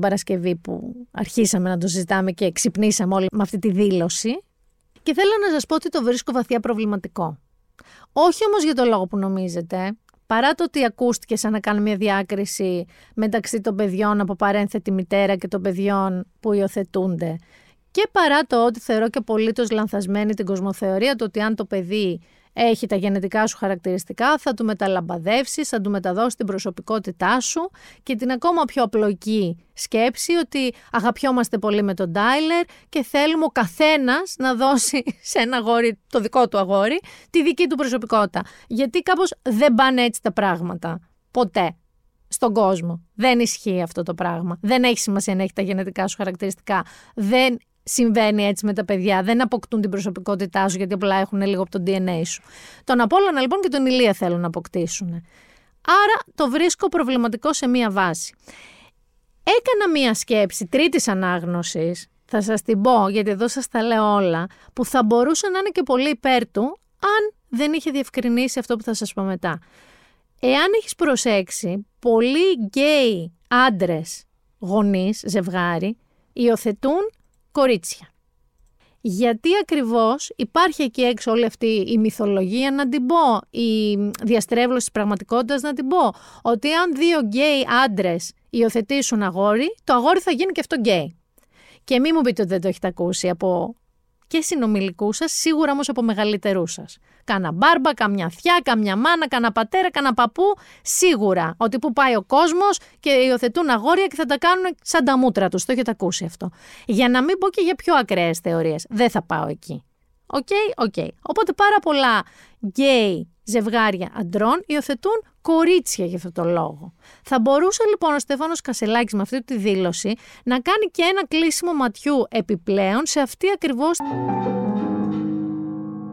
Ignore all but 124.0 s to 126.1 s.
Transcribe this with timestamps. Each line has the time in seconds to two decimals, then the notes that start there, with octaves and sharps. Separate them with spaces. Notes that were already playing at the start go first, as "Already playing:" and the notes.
Already playing: C#4 A5
124.11 B2
124.28 G3 G5
124.46 B3
124.64 G#3
124.81 G#2
125.00 D#3